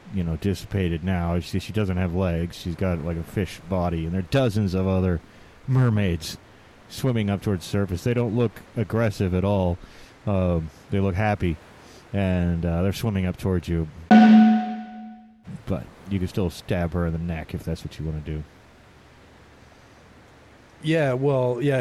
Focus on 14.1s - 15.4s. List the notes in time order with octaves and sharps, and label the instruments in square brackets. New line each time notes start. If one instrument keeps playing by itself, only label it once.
[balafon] A3